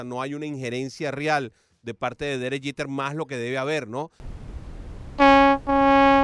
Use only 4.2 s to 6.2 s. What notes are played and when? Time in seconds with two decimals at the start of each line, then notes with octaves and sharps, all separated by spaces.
5.20 C#4
5.68 C#4